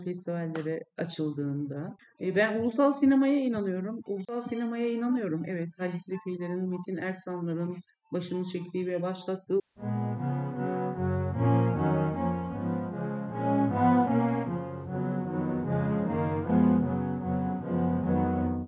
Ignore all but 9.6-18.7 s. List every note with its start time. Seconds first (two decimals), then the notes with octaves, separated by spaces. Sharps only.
9.79 A#2 G#3 B3
10.18 C#3 F3 B3
10.56 C#3 F#3 B3
10.96 F#2 C#3 F#3
11.36 A#2 F3 A#3 C#4
11.75 F2 D#3 F#3 C#4
12.14 F2 F3 A#3 C#4
12.53 G#2 F3 B3
12.92 C#3 F3 G#3
13.32 A#2 G#3 C#4
13.70 G#2 F3 B3
14.09 B2 A#3 C#4
14.49 F#2 C#3 F3
14.88 F2 C#3 F#3 B3
15.27 F2 D#3 F#3 B3
15.66 F2 C#3 F3 G#3
16.06 F#2 D#3 A#3
16.45 F#2 F3 G#3 B3
16.84 C#3 F#3 B3
17.23 F2 C#3 F#3 B3
17.62 F#2 C#3 F3 G#3 B3
18.02 F2 D#3 F#3 B3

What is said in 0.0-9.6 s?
festivallere açıldığında. Ben ulusal sinemaya inanıyorum. Ulusal sinemaya inanıyorum. Evet Halis Refi'lerin, Metin Erksanların başını çektiği ve başlattığı